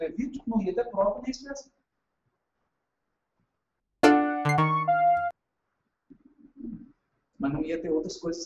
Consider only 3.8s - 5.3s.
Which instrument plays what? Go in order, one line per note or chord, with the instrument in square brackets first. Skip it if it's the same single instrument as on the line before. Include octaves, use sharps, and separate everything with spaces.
[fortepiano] D4 [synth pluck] F4 A4 D5 [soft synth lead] F#5
[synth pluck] D3 C7
[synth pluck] D#3 [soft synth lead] C#6
[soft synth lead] F5